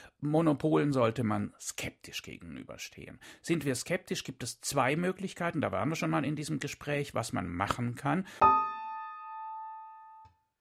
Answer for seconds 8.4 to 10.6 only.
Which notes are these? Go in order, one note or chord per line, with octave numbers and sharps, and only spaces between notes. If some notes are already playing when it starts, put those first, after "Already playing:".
A5 D#6